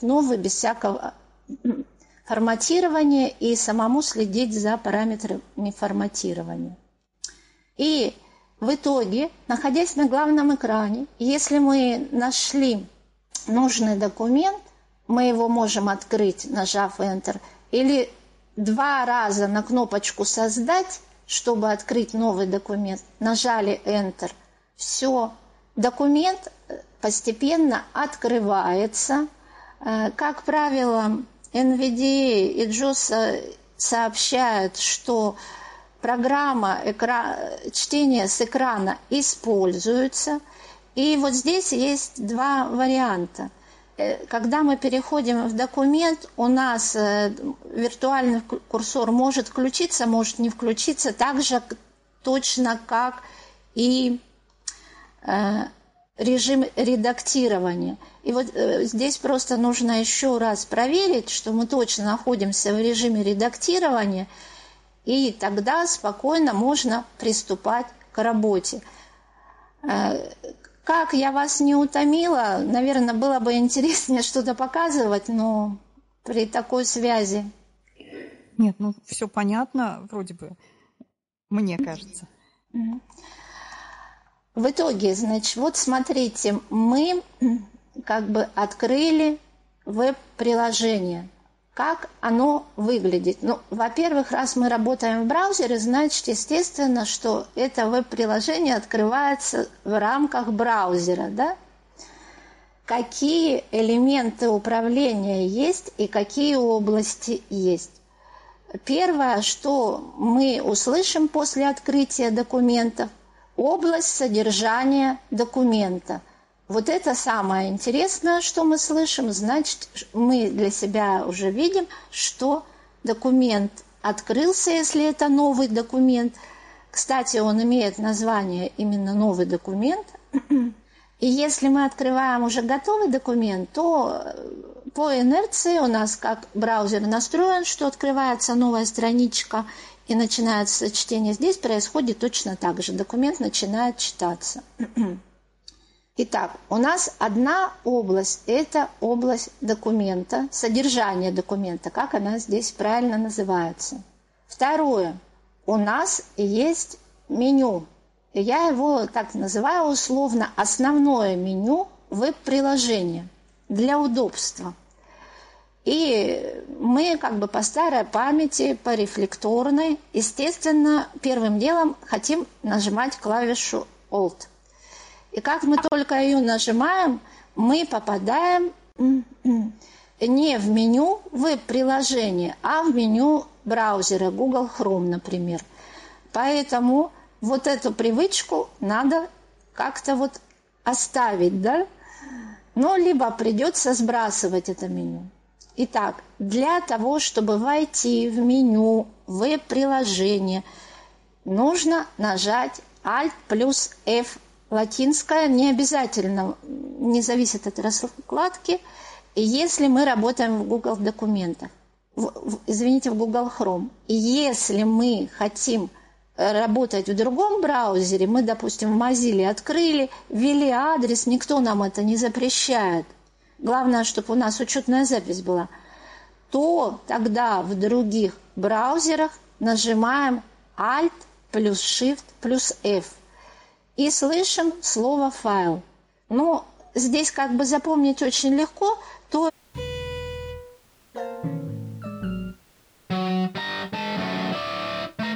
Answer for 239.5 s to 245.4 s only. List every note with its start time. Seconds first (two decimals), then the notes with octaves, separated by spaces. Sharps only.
239.75 D#1 C#3 B4
241.15 A#3 B3 A#4 C5 F5 A5
241.43 B2 D#3 E3 C#4
241.68 A2
242.02 G#3 D5 E6
242.21 A1 B2 F#3 F6
243.10 F#3
243.55 G3 A#5
243.93 G#3 A5
244.17 F#2 A3
244.52 E4 D5
245.19 A3 A#5